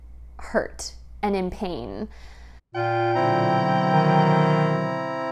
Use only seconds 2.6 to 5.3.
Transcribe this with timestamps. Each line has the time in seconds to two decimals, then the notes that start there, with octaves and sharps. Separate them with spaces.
2.75 A#2 F4 G5
3.15 B2 D3 F#3 C4 E4 A#5
3.94 D#3